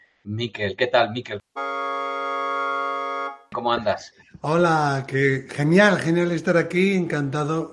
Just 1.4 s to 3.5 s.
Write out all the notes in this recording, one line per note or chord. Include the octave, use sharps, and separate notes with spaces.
C#4 G#4 A#4 F5 C#6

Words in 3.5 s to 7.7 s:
¿Cómo andas? Hola, que genial, genial estar aquí, encantado.